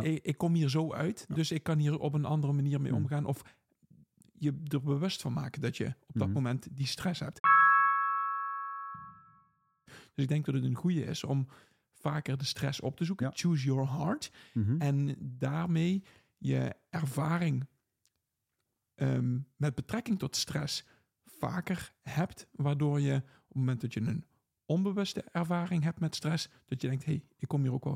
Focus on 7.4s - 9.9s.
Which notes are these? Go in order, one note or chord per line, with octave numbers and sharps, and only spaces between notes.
C#6 E6 G#6